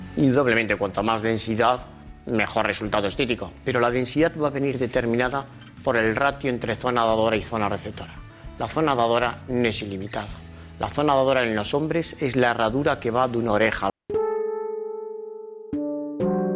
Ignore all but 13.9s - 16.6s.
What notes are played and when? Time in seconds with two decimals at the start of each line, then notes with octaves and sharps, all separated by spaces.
14.10 G#4 A4
15.73 D4
16.20 F3 G3 F#4 C5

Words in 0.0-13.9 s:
Indudablemente, cuanto más densidad, mejor resultado estético. Pero la densidad va a venir determinada por el ratio entre zona dadora y zona receptora. La zona dadora no es ilimitada. La zona dadora en los hombres es la herradura que va de una oreja a